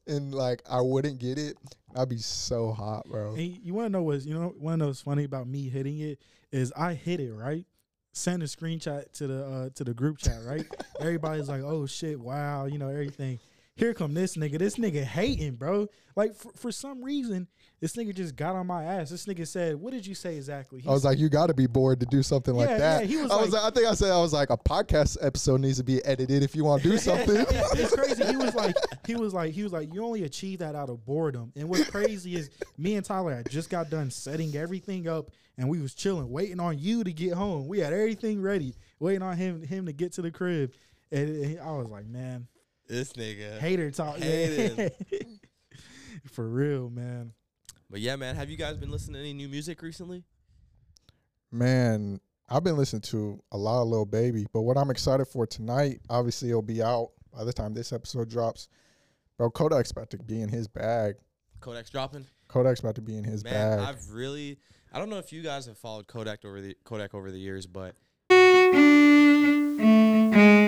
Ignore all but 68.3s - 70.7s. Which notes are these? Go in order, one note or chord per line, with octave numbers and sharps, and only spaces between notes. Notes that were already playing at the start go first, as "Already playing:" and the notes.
Already playing: F#4
D4
A3
G#3